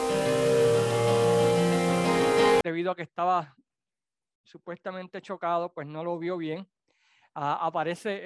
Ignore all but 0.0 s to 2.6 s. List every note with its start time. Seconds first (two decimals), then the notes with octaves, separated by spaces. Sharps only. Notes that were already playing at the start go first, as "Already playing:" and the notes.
Already playing: A#3 C4 D#4 G4
0.09 D#3 G3
0.25 C3
0.42 D#3 G3
0.58 A#2
0.74 G3 C#4 F4
0.90 A#2
1.07 G3 C#4 F4
1.23 F3
1.39 C4 F4
1.56 F3
1.72 C4 F4
1.88 C#3
2.04 G#3 C4 D#4 A#4
2.20 C#3
2.36 G#3 C4 D#4 A#4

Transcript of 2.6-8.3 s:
debido a que estaba supuestamente chocado, pues no lo vio bien. Ah, aparece